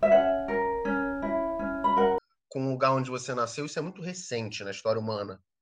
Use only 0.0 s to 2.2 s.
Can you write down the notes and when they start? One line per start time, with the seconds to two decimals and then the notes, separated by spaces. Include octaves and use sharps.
0.03 E5
0.11 C#4 F#5
0.48 A#4
0.85 C#4
1.22 E4
1.59 C#4
1.84 B5
1.97 A#4 F#5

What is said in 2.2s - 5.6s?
com o lugar onde você nasceu, isso é muito recente na história humana.